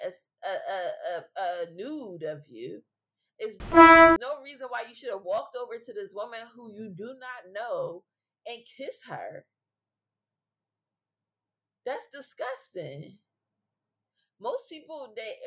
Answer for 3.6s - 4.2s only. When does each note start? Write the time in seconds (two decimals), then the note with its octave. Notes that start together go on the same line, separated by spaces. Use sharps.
3.74 E4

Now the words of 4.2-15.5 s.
no reason why you should have walked over to this woman who you do not know and kiss her. That's disgusting. Most people that